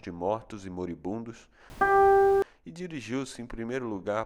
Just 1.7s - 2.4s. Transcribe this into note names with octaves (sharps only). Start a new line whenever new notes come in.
G4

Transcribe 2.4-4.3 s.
e dirigiu-se em primeiro lugar